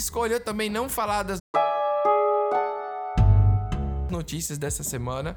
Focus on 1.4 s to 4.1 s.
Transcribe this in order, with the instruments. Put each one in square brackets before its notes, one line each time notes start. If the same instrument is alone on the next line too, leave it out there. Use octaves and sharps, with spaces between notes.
[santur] D5 E5 G#5
G#4
F#5 A5
[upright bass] G1 A2
C#2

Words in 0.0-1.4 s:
escolheu também não falar das